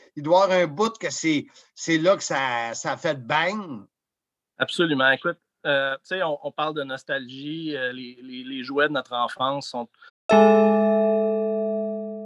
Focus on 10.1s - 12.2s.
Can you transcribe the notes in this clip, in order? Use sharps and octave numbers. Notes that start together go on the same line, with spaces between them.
G#3 A4 E5